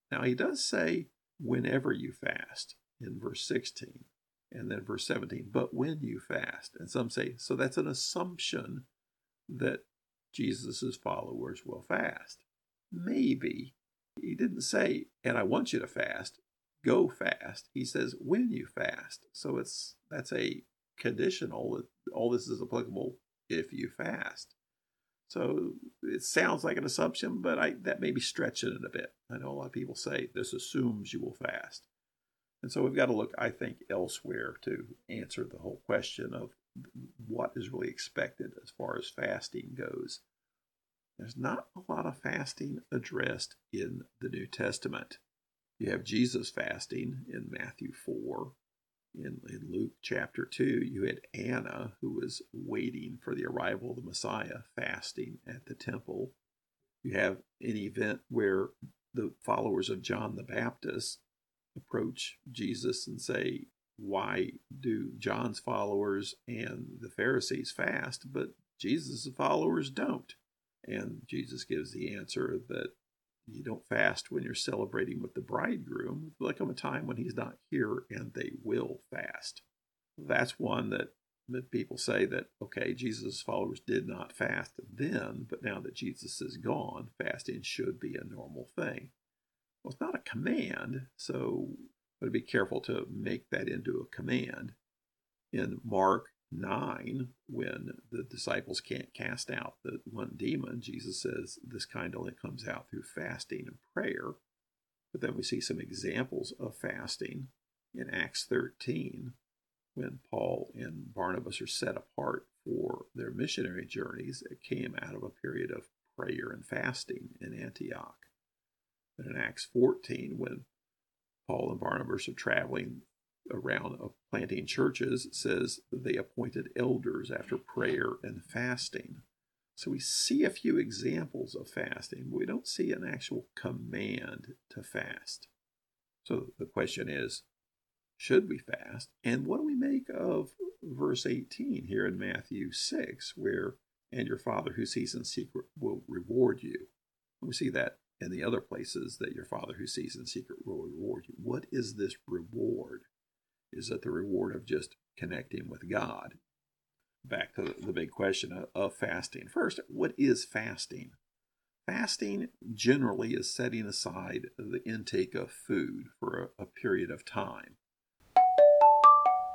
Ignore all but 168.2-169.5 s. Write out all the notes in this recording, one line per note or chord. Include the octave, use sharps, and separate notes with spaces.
F#5
D5
A5
D6
F#5